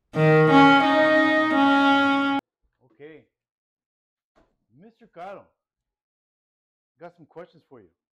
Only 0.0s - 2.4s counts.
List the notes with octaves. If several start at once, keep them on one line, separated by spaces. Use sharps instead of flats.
D#3
C#4
D#4
C#4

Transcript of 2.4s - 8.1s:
Okay. Mr. Caro, got some questions for you.